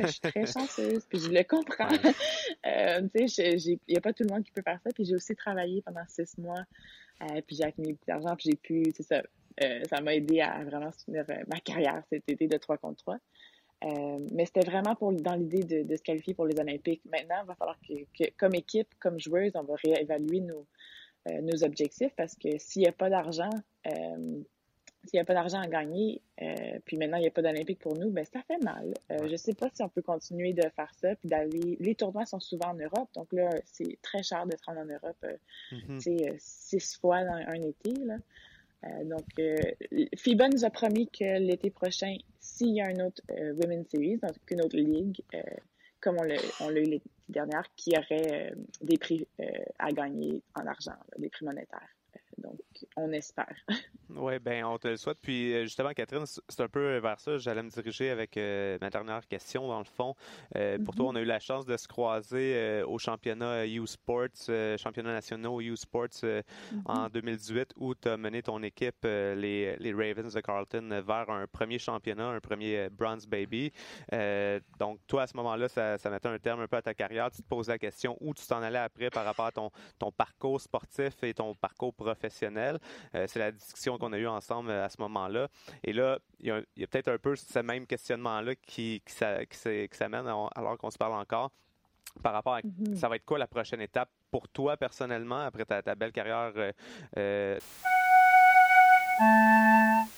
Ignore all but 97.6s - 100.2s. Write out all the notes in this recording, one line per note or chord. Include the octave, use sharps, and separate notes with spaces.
F#5
A3 A5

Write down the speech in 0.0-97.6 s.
mais je suis très chanceuse, puis je le comprends. euh, tu sais, il n'y a pas tout le monde qui peut faire ça, puis j'ai aussi travaillé pendant six mois, euh, puis j'ai accumulé beaucoup d'argent, puis j'ai pu, c'est ça, euh, ça m'a aidé à vraiment soutenir euh, ma carrière cet été de 3 contre 3. Euh, mais c'était vraiment pour dans l'idée de, de se qualifier pour les Olympiques. Maintenant, il va falloir que, que comme équipe, comme joueuse, on va réévaluer nos, euh, nos objectifs parce que s'il n'y a pas d'argent, euh, s'il n'y a pas d'argent à gagner, euh, puis maintenant il n'y a pas d'Olympique pour nous, ben ça fait mal. Euh, Je sais pas si on peut continuer de faire ça, puis d'aller. Les tournois sont souvent en Europe, donc là c'est très cher de se rendre en Europe. tu sais, euh, six fois dans un été. Là. Euh, donc, euh, FIBA nous a promis que l'été prochain, s'il y a un autre euh, Women's Series, donc une autre ligue, euh, comme on l'a eu l'été dernière, qui aurait euh, des prix à gagner en argent, là, des prix monétaires. Donc, on espère. Oui, ben on te le souhaite. Puis euh, justement, Catherine, c'est un peu vers ça. J'allais me diriger avec euh, ma dernière question, dans le fond. Euh, Pour toi, on a eu la chance de se croiser euh, au championnat U Sports, euh, championnat nationaux U Sports euh, en 2018, où tu as mené ton équipe, les, les Ravens de Carlton, vers un premier championnat, un premier Bronze Baby. Donc, toi, à ce moment-là, ça, ça mettait un terme un peu à ta carrière. Tu te posais la question où tu t'en allais après par rapport à ton, ton parcours sportif et ton parcours professionnel. Euh, c'est la discussion qu'on a eue ensemble euh, à ce moment-là. Et là, il y a, peut-être un peu ce même questionnement-là qui, qui, s'a- qui s'est- qui s'amène alors qu'on se parle encore par rapport à ça va être quoi la prochaine étape pour toi personnellement après ta, ta belle carrière euh, euh,